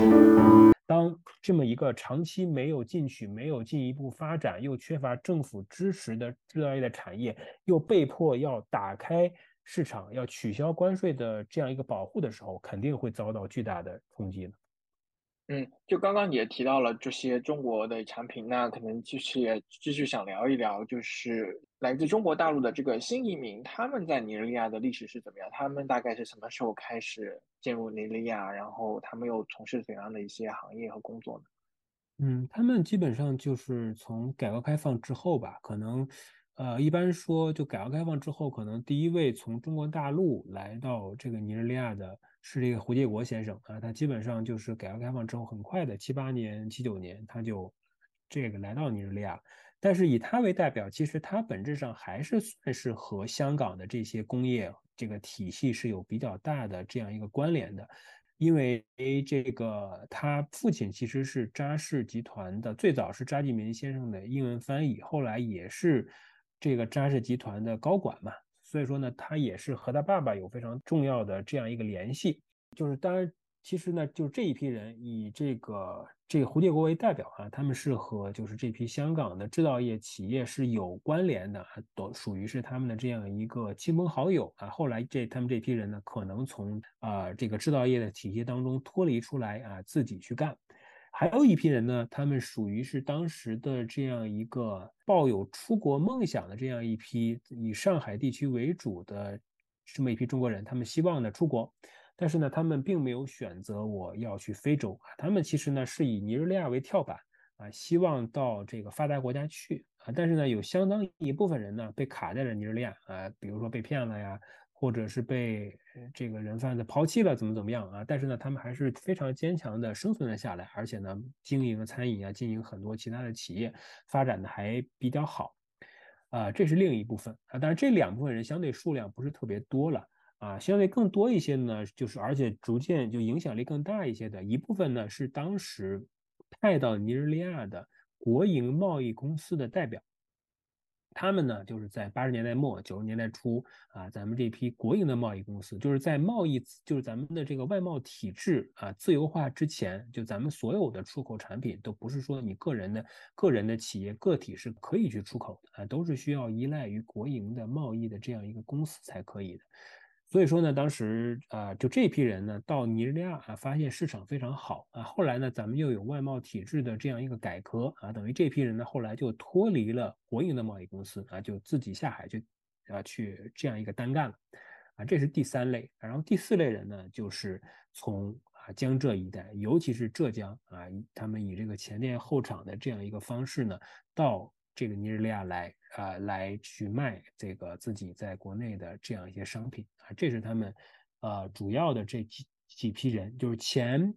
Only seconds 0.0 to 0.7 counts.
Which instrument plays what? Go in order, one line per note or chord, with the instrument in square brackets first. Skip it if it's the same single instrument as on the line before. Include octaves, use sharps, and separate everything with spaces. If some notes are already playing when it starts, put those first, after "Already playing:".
Already playing: [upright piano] A2 A3
D4
A2